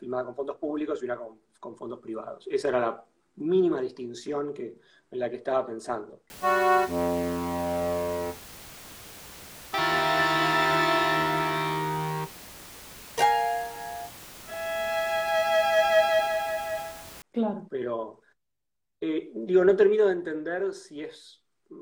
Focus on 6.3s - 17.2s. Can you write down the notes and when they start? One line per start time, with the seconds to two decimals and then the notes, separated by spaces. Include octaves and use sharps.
6.43 G3 F#4
6.86 F2
9.74 D#3 E4 F4 G4 E5 A6
13.18 A#4 F5 G5 G#5
14.50 E5 G#5